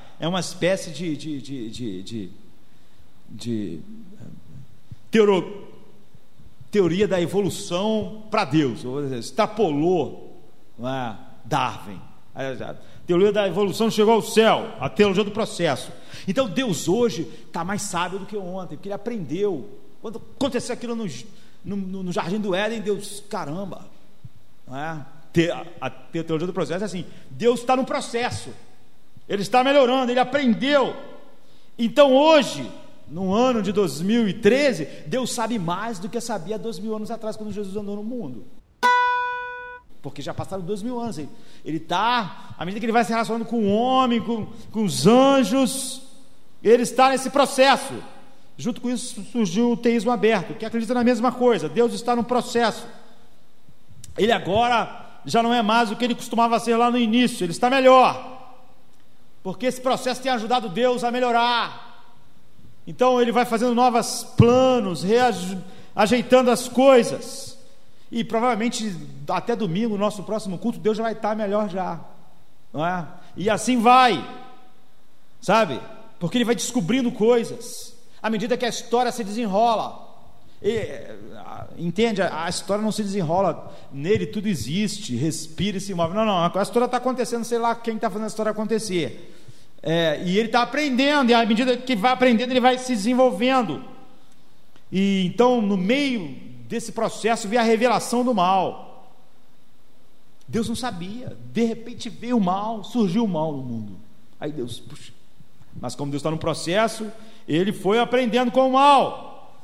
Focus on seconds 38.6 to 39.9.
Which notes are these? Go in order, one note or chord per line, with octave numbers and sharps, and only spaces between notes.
B4 B5